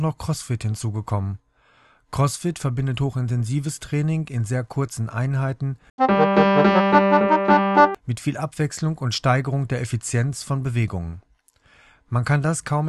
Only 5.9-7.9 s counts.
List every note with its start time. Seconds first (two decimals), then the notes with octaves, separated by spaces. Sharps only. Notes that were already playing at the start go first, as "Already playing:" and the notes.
6.00 C4
6.09 G3
6.18 D#3
6.36 D#3 G3
6.55 D3
6.64 G3
6.74 F#3
6.92 G3 D4
7.11 D4
7.21 G3
7.30 D#4
7.48 G3 D4
7.76 D4 G4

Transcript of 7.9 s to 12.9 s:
mit viel Abwechslung und Steigerung der Effizienz von Bewegungen. Man kann das kaum